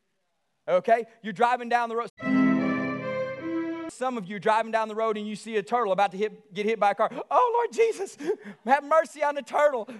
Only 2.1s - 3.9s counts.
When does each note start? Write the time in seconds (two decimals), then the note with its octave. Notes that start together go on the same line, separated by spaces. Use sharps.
2.21 C3 E3 G#3 C4 E5
2.61 D5
3.01 C5
3.40 E4